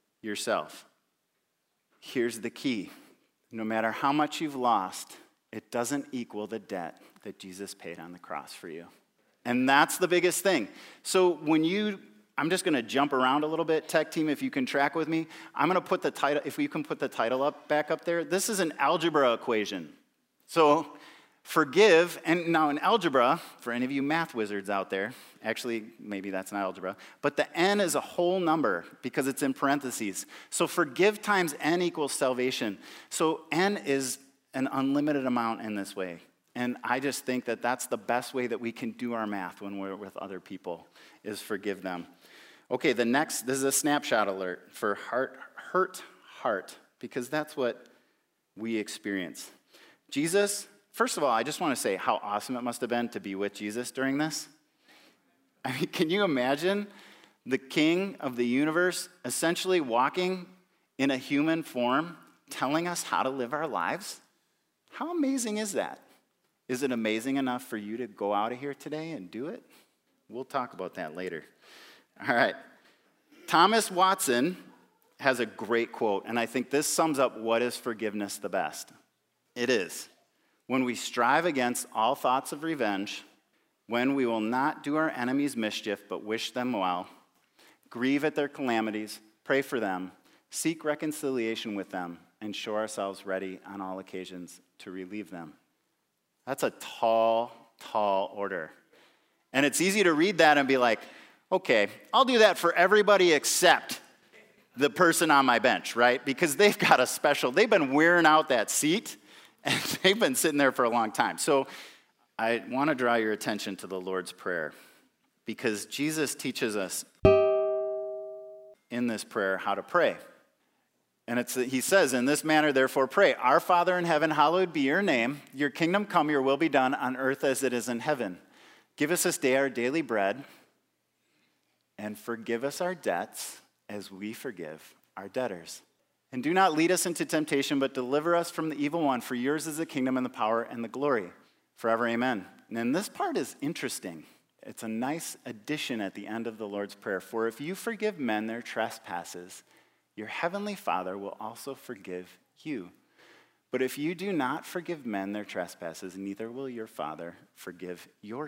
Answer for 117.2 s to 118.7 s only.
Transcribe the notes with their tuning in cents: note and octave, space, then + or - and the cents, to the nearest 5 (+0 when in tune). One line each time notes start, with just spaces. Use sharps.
G4 +0 D#5 +25